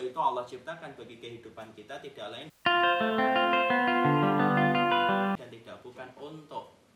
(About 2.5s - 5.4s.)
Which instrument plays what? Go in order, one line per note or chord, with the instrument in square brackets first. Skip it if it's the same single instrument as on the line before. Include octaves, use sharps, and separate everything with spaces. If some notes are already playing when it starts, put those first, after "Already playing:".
[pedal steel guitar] F4
C5
A3
C4
F4
C5
B3
F4
D3
G3
B3
F4
F4
B4
G3